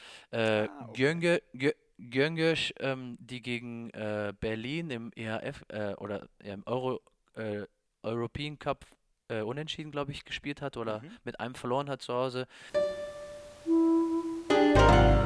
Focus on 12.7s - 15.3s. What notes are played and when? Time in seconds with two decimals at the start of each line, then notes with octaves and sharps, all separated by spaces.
12.74 D5
13.67 E4
14.50 D4 G4 G#4 D5
14.75 G#1 G3 A#4 C5 D#5
14.88 C2 F4 F#5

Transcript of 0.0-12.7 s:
Äh, ah, okay. Gyöngyös, ähm, die gegen äh, Berlin im EHF äh, oder ja, im Euro, äh, European Cup äh, unentschieden, glaube ich, gespielt hat oder mhm. mit einem verloren hat zu Hause.